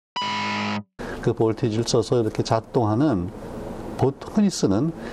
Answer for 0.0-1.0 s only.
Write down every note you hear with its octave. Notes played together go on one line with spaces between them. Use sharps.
G#2 B5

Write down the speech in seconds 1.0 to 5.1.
그 볼테이지를 써서 이렇게 작동하는 보통 흔히 쓰는